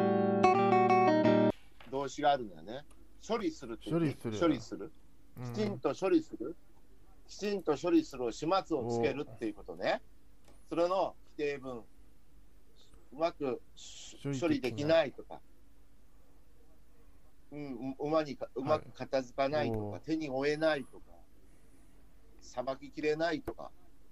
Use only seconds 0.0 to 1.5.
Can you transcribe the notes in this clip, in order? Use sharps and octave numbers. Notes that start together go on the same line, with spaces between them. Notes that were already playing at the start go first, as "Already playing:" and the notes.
Already playing: A2 G3 F#4
F#4
A#2 G3 G4
F#4
F#4
D#4
A#2 G3 D#4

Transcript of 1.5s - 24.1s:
動詞があるんだよね。処理する処理する処理する。うきちんん、と処理する、きちんと処理するを始末をつけるっていうことね。それの否定文、うまくし処理できないとか、うん、うまにかうまく片付かないとか、おー手に負えないとか、さばききれないとか、